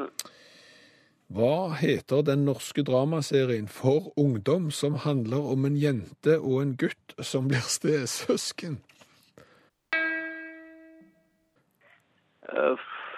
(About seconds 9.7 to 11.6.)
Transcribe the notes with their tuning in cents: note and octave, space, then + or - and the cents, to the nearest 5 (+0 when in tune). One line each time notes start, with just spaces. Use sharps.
E4 -40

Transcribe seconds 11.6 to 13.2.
Uh,